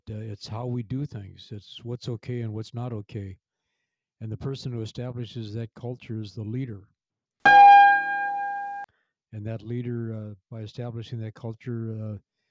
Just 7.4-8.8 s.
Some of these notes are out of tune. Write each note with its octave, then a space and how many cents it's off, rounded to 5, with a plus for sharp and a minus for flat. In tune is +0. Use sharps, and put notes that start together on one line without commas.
G5 +45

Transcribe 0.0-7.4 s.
Uh, it's how we do things. It's what's okay and what's not okay, and the person who establishes that culture is the leader,